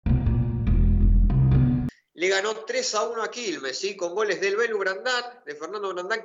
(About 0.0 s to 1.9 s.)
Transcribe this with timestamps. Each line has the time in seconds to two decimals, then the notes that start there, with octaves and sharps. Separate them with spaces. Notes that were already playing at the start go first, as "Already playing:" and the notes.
0.06 D1 B2
0.26 A#2
0.67 E1
1.00 E1 G2
1.30 C2
1.51 D3 B3